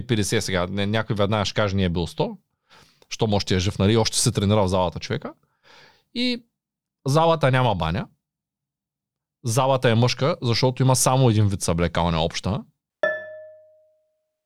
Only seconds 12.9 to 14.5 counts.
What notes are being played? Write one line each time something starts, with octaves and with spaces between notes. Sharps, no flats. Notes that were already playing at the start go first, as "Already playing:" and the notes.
D#5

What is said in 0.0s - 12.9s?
и 50 сега. Някой веднага ще каже, не е бил 100, що може ще е жив, нали, още се тренира в залата човека. И залата няма баня. Залата е мъжка, защото има само един вид съблекалня обща.